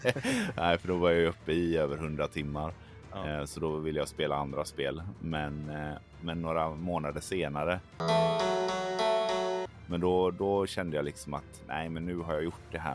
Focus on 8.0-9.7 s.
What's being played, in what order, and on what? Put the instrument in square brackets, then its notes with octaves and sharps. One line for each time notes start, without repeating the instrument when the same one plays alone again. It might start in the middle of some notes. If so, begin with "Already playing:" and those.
Already playing: [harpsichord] E2
A3
F#3
F#3
A3
F#3